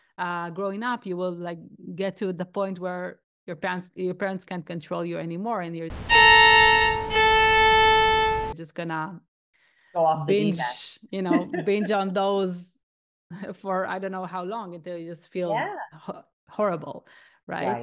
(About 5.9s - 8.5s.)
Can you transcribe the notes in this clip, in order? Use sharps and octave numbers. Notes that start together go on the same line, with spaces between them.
A4 A#5
A4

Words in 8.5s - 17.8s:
just gonna go off binge you know binge on those for i don't know how long until you just feel yeah horrible right, right.